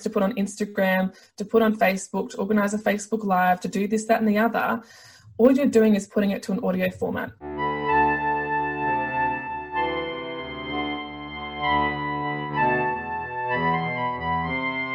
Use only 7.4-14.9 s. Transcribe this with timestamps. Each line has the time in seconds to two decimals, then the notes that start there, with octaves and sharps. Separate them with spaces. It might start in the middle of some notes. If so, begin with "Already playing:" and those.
Already playing: D2
7.57 D3 B5
7.88 D2 A5
8.20 D3
8.51 D2
8.82 C3
9.13 D2
9.45 D2
9.75 E3 C6
10.06 C3
10.38 D2
10.69 D3
11.01 D2
11.31 D3
11.63 D2 B5
11.94 D3
12.25 D2
12.53 B5
12.56 B2 A5
12.87 E2
13.19 B2
13.50 E2 B5
13.73 C6
13.81 B2
13.97 B5
14.12 E2
14.20 B5
14.44 C3 C6